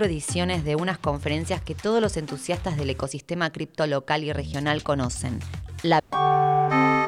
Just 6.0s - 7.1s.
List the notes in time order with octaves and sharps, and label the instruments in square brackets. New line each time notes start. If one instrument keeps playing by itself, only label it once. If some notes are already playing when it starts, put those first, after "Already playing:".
[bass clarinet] D3 [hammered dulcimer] G4 C#6 [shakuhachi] F#5
[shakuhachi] C4 [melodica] A4 D#5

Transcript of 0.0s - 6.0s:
ediciones de unas conferencias que todos los entusiastas del ecosistema cripto local y regional conocen, la